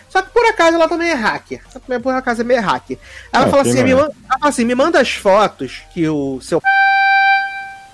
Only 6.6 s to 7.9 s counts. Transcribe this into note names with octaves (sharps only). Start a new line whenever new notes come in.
G5